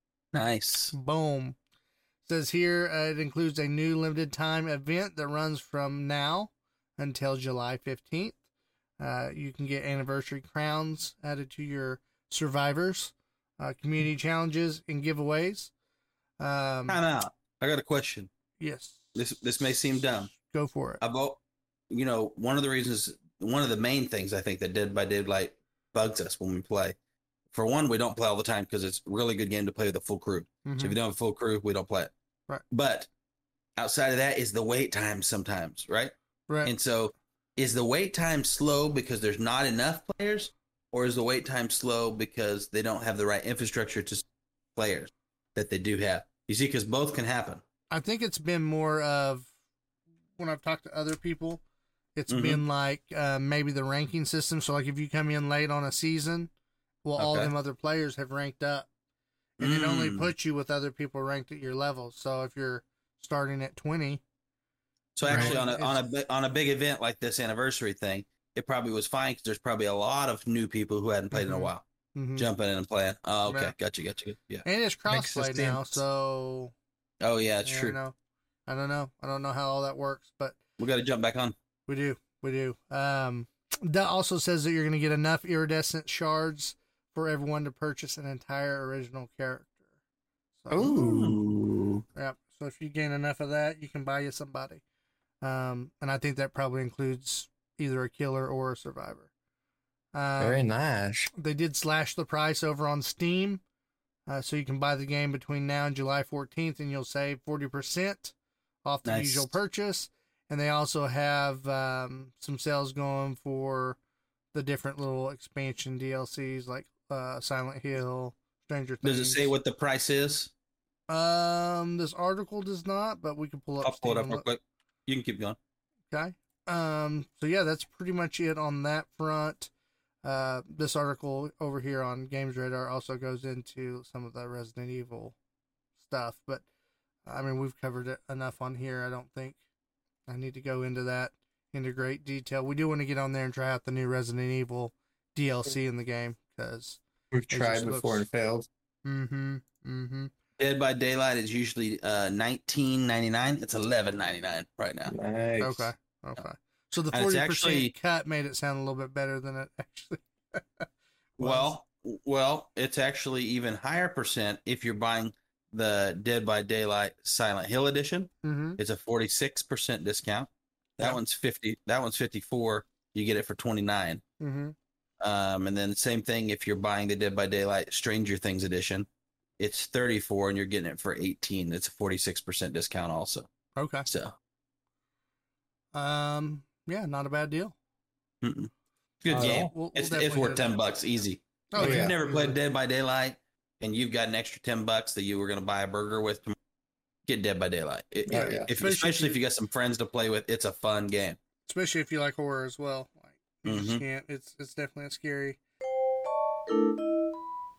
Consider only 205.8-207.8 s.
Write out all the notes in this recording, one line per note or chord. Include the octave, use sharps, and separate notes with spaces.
C5 G5
D5 D#5 A5 C#6
A3 D4 E4 A4 A#4
E4 D#5
B5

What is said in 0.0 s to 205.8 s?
Nice. Boom. Says here uh, it includes a new limited time event that runs from now until July 15th. Uh, you can get anniversary crowns added to your survivors, uh, community challenges, and giveaways. Um, Time out. I got a question. yes. This this may seem dumb. Go for it. About you know, one of the reasons one of the main things I think that Dead by Daylight bugs us when we play. For one, we don't play all the time because it's a really good game to play with a full crew. So if Mhm. you don't have a full crew, we don't play it. Right. But outside of that is the wait time sometimes, right? Right. And so is the wait time slow because there's not enough players, or is the wait time slow because they don't have the right infrastructure to players that they do have? You see, because both can happen. I think it's been more of when I've talked to other people, it's Mhm. been like uh, maybe the ranking system. So, like if you come in late on a season, well, all them other players have ranked up, and it only Mm. puts you with other people ranked at your level. So, if you're starting at 20, So actually, Right. on a on a on a big event like this anniversary thing, it probably was fine because there's probably a lot of new people who hadn't played in a Mhm. while mhm. jumping in and playing. Oh, okay, Yeah. gotcha, gotcha, yeah. and it's Makes crossplay now. So, Oh yeah, it's yeah, true. I know. I don't know. I don't know how all that works, but We got to jump back on. We do. We do. Um, that also says that you're going to get enough iridescent shards for everyone to purchase an entire original character. So, Ooh. yeah. So if you gain enough of that, you can buy you somebody. Um, and I think that probably includes either a killer or a survivor. Um, Very nice. they did slash the price over on Steam. Uh, so you can buy the game between now and July 14th and you'll save 40% off the Nice. usual purchase. And they also have um, some sales going for the different little expansion DLCs like uh, Silent Hill, Stranger Things. Does it say what the price is? Um, this article does not, but we can pull up. I'll pull it up real quick. You can keep going. Okay. Um, so yeah, that's pretty much it on that front. Uh, this article over here on Games Radar also goes into some of the Resident Evil stuff, but I mean, we've covered it enough on here. I don't think I need to go into that into great detail. We do want to get on there and try out the new Resident Evil DLC in the game because, We've just tried before looks- and failed. mm-hmm, mm-hmm. Dead by Daylight is usually uh, nineteen ninety nine. It's eleven ninety nine right now. Nice. Okay, okay. So the forty percent cut made it sound a little bit better than it actually. Well, well, it's actually even higher percent if you're buying the Dead by Daylight Silent Hill edition. mm-hmm. It's a forty six percent discount. That Yeah. one's fifty. That one's fifty four. You get it for twenty nine. Mm-hmm. Um, and then same thing if you're buying the Dead by Daylight Stranger Things edition, it's 34 and you're getting it for 18. It's a 46% discount also. Okay. So Um. Yeah, not a bad deal. mm-mm. good Uh, game. We'll- we'll it's it's worth 10 that. bucks easy. Oh if yeah. you've never played. Dead by Daylight and you've got an extra 10 bucks that you were going to buy a burger with, tomorrow, get Dead by Daylight. It- Oh, yeah. if, Especially especially, if if you got some friends to play with, it's a fun game. especially if you like horror as well. Like you just Mhm. can't. It's it's definitely a scary,